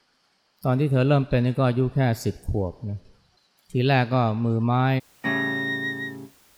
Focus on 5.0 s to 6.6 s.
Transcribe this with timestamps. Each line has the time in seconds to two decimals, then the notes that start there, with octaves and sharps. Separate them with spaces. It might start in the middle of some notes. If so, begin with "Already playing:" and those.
5.24 A2 C#3 G3 A#6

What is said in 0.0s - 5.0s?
ตอนที่เธอเริ่มเป็นนี่ก็อายุแค่สิบขวบนะทีแรกก็มือไม้